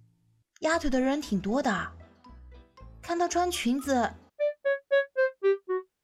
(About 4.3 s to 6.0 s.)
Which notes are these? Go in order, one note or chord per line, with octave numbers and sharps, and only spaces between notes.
D5
C#5
C#5
C5
G4
F#4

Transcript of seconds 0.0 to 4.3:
压腿的人挺多的，看她穿裙子，